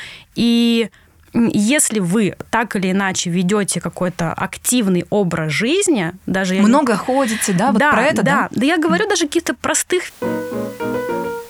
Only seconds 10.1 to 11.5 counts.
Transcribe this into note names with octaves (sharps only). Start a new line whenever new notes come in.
A#2 F#3 A#3 D#4 B4
A#2 G#3 C#4
B2 G#3 D#4 A#4
B4
F3 A#3 C#4 A#4
A#4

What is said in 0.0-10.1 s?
И если вы так или иначе ведете какой-то активный образ жизни, даже много я... ходите, да, вот да, про это, да, да, да, я говорю даже о каких-то простых